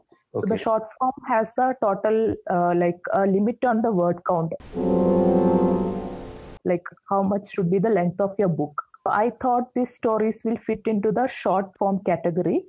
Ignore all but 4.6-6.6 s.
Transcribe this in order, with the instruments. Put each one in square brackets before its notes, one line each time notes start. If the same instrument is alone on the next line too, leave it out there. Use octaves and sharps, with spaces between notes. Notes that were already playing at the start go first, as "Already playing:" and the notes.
[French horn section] G2 F3 F#3 B3 C4 A4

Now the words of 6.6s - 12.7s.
like how much should be the length of your book. I thought these stories will fit into the short form category.